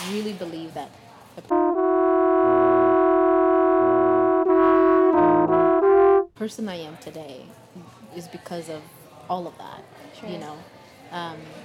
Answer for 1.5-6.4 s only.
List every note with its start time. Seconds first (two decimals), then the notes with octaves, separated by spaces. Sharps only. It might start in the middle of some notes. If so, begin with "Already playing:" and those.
Already playing: D#4 F4
1.74 E4 F#4
2.42 A#2
3.78 A#2
4.46 E4 F#4
5.14 A2 E3 D#4 F4
5.48 E4 F#4
5.82 F4 G4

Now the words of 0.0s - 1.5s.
really believe that the